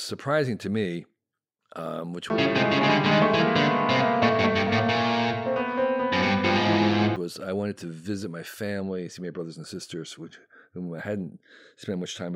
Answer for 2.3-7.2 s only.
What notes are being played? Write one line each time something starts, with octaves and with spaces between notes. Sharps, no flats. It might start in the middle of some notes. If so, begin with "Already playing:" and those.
Already playing: E3 F3 G3 A3
C#3
C3 G#3
C#3
G#3
C#3
D3 G3
D3 G#3
D#3
A3
E3
A#3
D3 B3
B3
C3
A#3
A#2 A3
G2
A3
G2
A#3
A2
A#2
C4
B3
C4
B3
F#2
G2 B3
G2 F3
G#2
E3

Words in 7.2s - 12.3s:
was I wanted to visit my family, see my brothers and sisters, which whom I hadn't spent much time